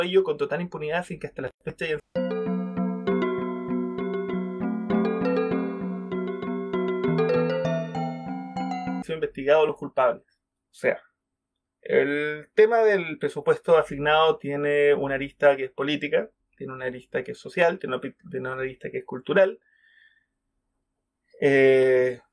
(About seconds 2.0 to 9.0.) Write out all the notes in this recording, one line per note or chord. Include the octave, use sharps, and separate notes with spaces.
F#3 B3 C5
A4
F#3 B3
F#3 B3
F#3 B3 G4
F#4
F#3 B3
F#3 B3
F#3 B3 G4
G4
F#3 B3 F#4
F#3 A3 C4
F#3 A3 C4 G4
A4
F#3 A3 C4 B4
A4
F#3 A3 C4 G4
F#3 B3
F#3 B3 F#4
G4
F#3 B3 G4
F#3 B3 F#4
F#4
E3 B3 G4
A4
B4
E3 B3 A4
C5
E3 B3 E5
E3 B3 G5
F#3 C4
F#3 C4 G5
F#5
F#3 C4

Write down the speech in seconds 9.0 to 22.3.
sido investigados los culpables. O sea, el tema del presupuesto asignado tiene una arista que es política, tiene una arista que es social, tiene una arista que es cultural, eh,